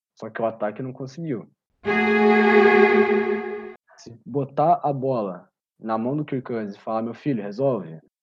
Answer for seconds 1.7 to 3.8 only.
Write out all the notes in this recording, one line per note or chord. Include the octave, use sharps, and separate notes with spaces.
A3 A#3 F#4 G#4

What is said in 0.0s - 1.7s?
só que o ataque não conseguiu.